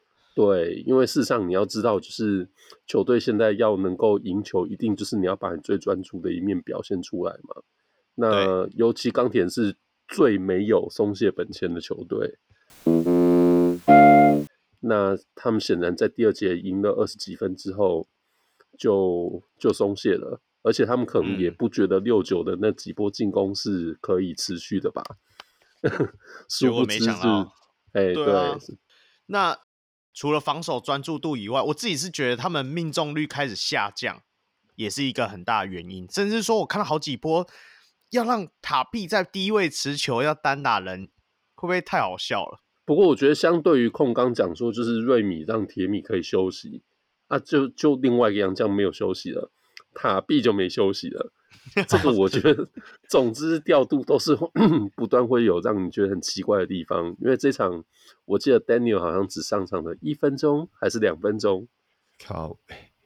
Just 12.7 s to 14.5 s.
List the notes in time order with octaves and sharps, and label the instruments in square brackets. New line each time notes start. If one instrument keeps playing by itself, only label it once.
[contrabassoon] E2
F2
[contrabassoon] D2 [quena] F5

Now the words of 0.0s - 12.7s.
对，因为事实上你要知道，就是球队现在要能够赢球，一定就是你要把你最专注的一面表现出来嘛。那尤其钢铁是最没有松懈本钱的球队，